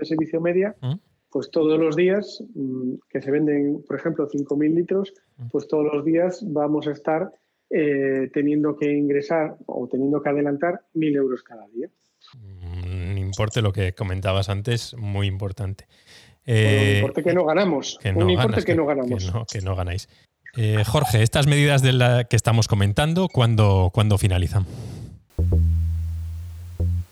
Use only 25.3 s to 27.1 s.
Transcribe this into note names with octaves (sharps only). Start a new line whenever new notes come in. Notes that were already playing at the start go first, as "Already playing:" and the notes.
E2
F2
E2
F2
E2
F2
F2